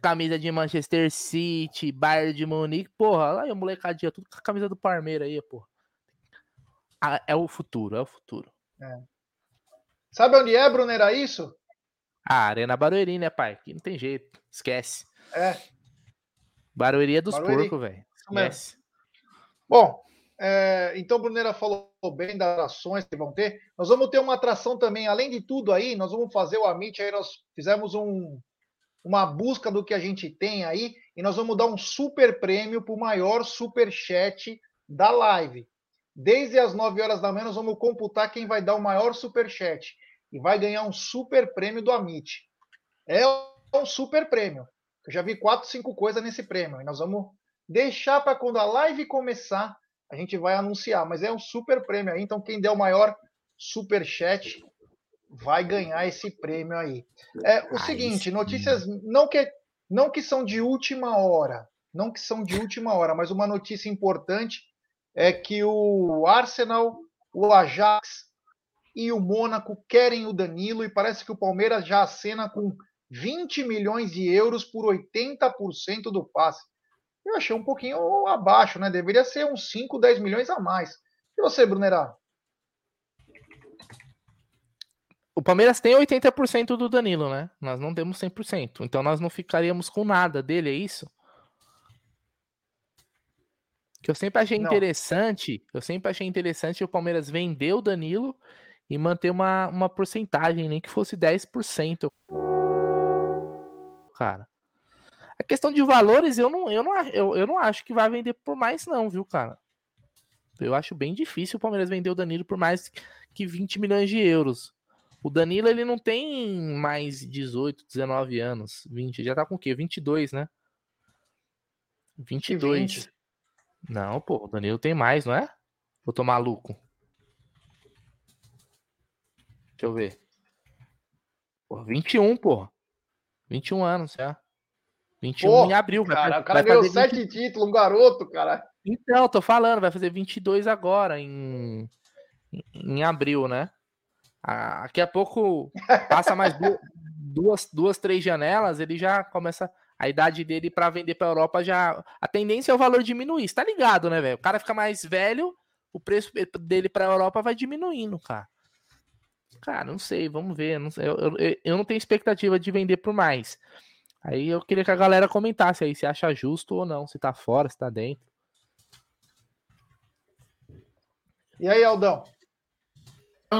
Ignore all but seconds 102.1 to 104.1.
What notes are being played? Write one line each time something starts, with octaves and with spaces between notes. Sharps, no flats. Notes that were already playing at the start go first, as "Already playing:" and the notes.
D#2 F#4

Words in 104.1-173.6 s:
cara. A questão de valores, eu não, eu, não, eu, eu não acho que vai vender por mais, não, viu, cara? Eu acho bem difícil o Palmeiras vender o Danilo por mais que 20 milhões de euros. O Danilo, ele não tem mais 18, 19 anos. 20, já tá com o quê? 22, né? 22. 20. Não, pô, o Danilo tem mais, não é? Vou tô maluco. Deixa eu ver. Pô, 21, pô. 21 anos, já. 21 Porra, em abril. Cara, vai, o cara ganhou 7 20... títulos, um garoto, cara. Então, tô falando, vai fazer 22 agora, em, em abril, né? Ah, daqui a pouco passa mais duas, duas, três janelas, ele já começa. A idade dele para vender para Europa já. A tendência é o valor diminuir. Você tá ligado, né, velho? O cara fica mais velho, o preço dele para Europa vai diminuindo, cara. Cara, não sei, vamos ver. Não sei, eu, eu, eu não tenho expectativa de vender por mais. Aí eu queria que a galera comentasse aí se acha justo ou não, se tá fora, se tá dentro. E aí, Aldão? Não,